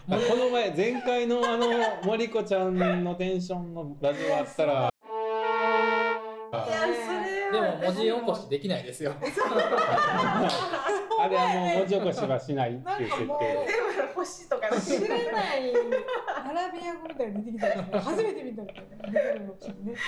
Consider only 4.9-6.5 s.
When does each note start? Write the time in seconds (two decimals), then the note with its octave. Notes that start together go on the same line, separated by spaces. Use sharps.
5.07 A3
5.43 A#4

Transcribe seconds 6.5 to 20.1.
やそれではも文字起こしできないですよ。あれはもう文字起こしはしないっていう設定とか知らないアラビア語みたいに出てきた。よね初めて見たみたいな